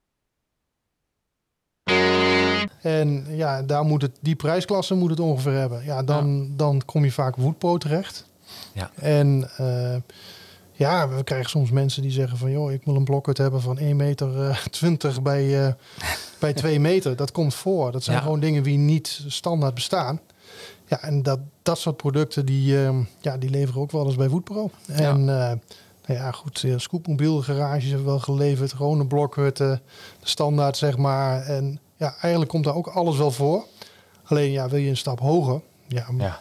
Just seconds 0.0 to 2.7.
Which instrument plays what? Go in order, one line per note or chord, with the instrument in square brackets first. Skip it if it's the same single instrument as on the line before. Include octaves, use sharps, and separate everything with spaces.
[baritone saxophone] F#2 [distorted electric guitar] G#3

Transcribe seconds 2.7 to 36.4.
En ja, daar moet het, die prijsklasse moet het ongeveer hebben. Ja, dan, dan kom je vaak Woodpro terecht. Ja. En ja, we krijgen soms mensen die zeggen van... joh, ik wil een blokhut hebben van 1 meter eh, 20 bij, eh, bij 2 meter. Dat komt voor. Dat zijn Ja. gewoon dingen die niet standaard bestaan. Ja, en dat, dat soort producten die, eh, ja, die leveren ook wel eens bij Woodpro. En eh, nou ja, goed, eh, scootmobiel garages hebben wel geleverd. Gewone blokhutten, de standaard zeg maar. En ja, eigenlijk komt daar ook alles wel voor. Alleen ja, wil je een stap hoger... Ja, een Ja.